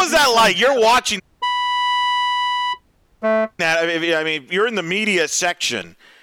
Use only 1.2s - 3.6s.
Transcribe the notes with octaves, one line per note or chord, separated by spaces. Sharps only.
B5
A3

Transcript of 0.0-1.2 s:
was that like? You're watching